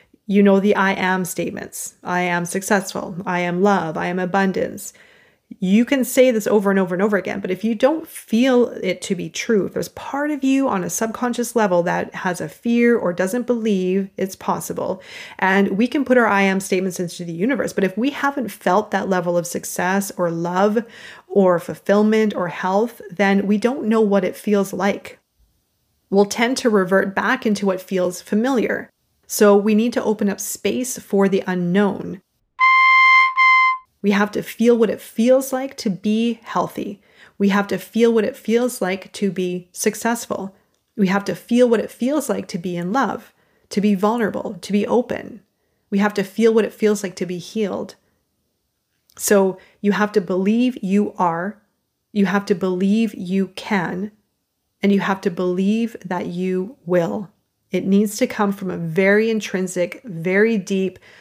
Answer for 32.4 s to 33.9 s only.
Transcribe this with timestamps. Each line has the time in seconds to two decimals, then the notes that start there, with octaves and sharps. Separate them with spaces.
32.61 C6
33.37 C6